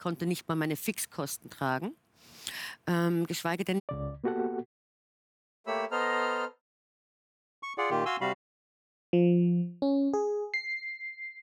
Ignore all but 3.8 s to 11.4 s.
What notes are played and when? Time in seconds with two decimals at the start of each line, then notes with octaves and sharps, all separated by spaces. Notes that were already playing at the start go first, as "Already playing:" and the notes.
3.89 C#2 C#3 D5
4.24 A#3 B3 F#4 G4 A4 F#5
5.67 A3 A#3 G4 C#5 B5 E6
5.91 B3 A4 C5 D#5 A#5 F6
7.63 C#6
7.78 F4 G#4 D5 F#5
7.90 A#2 D#3 F4 G4
8.06 F#4 F5 G#5 C6 E6
8.21 C3 G3 F#4 F5 B5
9.13 F3
9.82 C#4
10.13 G#4
10.54 C7